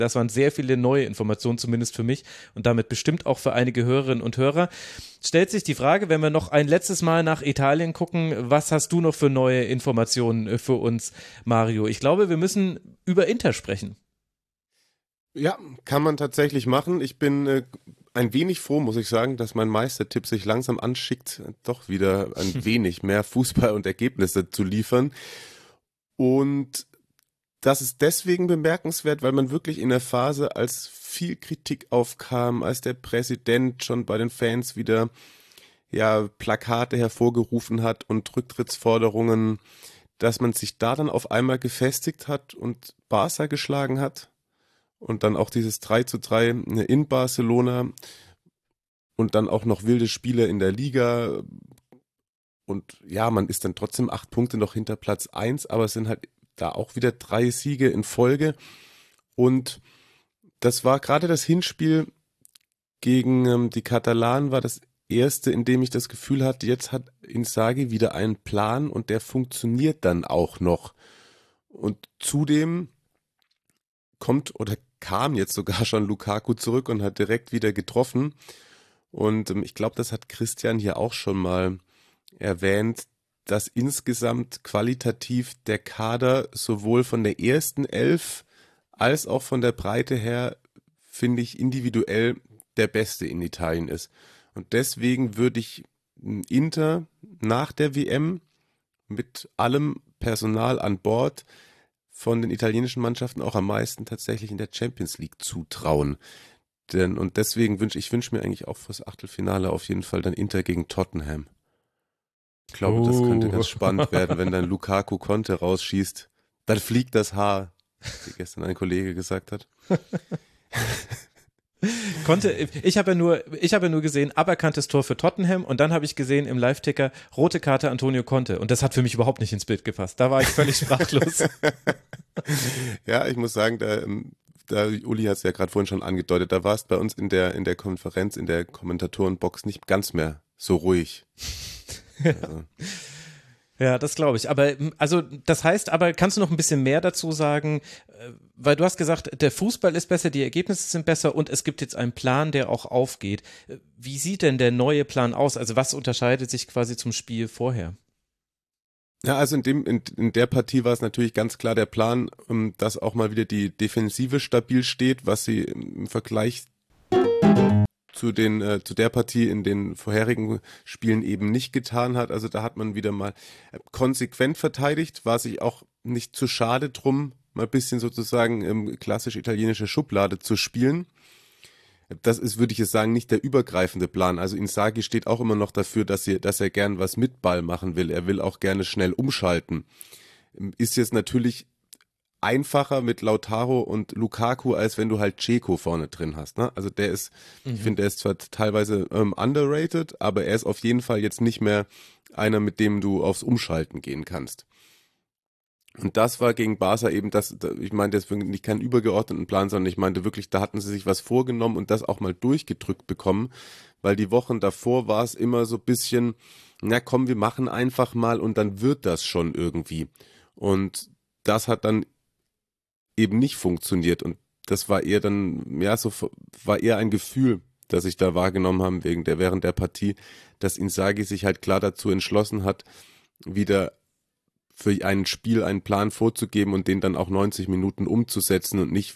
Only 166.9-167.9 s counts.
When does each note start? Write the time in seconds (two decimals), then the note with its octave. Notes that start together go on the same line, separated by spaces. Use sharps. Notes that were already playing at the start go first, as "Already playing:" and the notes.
167.12 C4 F4 F#4
167.24 A#4
167.42 E3 G#3 C#4 D4 G4
167.55 B2 D3 G3 G4 A4
167.69 G#2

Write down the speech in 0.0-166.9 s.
Das waren sehr viele neue Informationen, zumindest für mich und damit bestimmt auch für einige Hörerinnen und Hörer. Stellt sich die Frage, wenn wir noch ein letztes Mal nach Italien gucken, was hast du noch für neue Informationen äh, für uns, Mario? Ich glaube, wir müssen über Inter sprechen. Ja, kann man tatsächlich machen. Ich bin äh, ein wenig froh, muss ich sagen, dass mein Meistertipp sich langsam anschickt, doch wieder ein wenig mehr Fußball und Ergebnisse zu liefern. Und das ist deswegen bemerkenswert, weil man wirklich in der Phase, als viel Kritik aufkam, als der Präsident schon bei den Fans wieder ja Plakate hervorgerufen hat und Rücktrittsforderungen, dass man sich da dann auf einmal gefestigt hat und Barca geschlagen hat und dann auch dieses 3 zu 3 in Barcelona und dann auch noch wilde Spiele in der Liga. Und ja, man ist dann trotzdem acht Punkte noch hinter Platz eins, aber es sind halt da auch wieder drei Siege in Folge. Und das war gerade das Hinspiel gegen ähm, die Katalanen war das erste, in dem ich das Gefühl hatte, jetzt hat Insagi wieder einen Plan und der funktioniert dann auch noch. Und zudem kommt oder kam jetzt sogar schon Lukaku zurück und hat direkt wieder getroffen. Und ähm, ich glaube, das hat Christian hier auch schon mal erwähnt, dass insgesamt qualitativ der Kader sowohl von der ersten Elf als auch von der Breite her, finde ich, individuell der beste in Italien ist. Und deswegen würde ich Inter nach der WM mit allem Personal an Bord von den italienischen Mannschaften auch am meisten tatsächlich in der Champions League zutrauen. Denn, und deswegen wünsche ich wünsche mir eigentlich auch fürs Achtelfinale auf jeden Fall dann Inter gegen Tottenham. Ich glaube, oh. das könnte ganz spannend werden, wenn dann Lukaku Conte rausschießt. Dann fliegt das Haar, wie gestern ein Kollege gesagt hat. Konnte, ich habe ja nur, ich habe ja nur gesehen, aberkanntes Tor für Tottenham und dann habe ich gesehen im Live-Ticker rote Karte Antonio Conte und das hat für mich überhaupt nicht ins Bild gepasst. Da war ich völlig sprachlos. ja, ich muss sagen, da, ähm, da Uli hat es ja gerade vorhin schon angedeutet, da war es bei uns in der in der Konferenz, in der Kommentatorenbox nicht ganz mehr so ruhig. Also. Ja, das glaube ich. Aber also das heißt, aber kannst du noch ein bisschen mehr dazu sagen? Äh, weil du hast gesagt, der Fußball ist besser, die Ergebnisse sind besser und es gibt jetzt einen Plan, der auch aufgeht. Äh, wie sieht denn der neue Plan aus? Also was unterscheidet sich quasi zum Spiel vorher? Ja, also in dem in, in der Partie war es natürlich ganz klar der Plan, ähm, dass auch mal wieder die Defensive stabil steht, was sie im Vergleich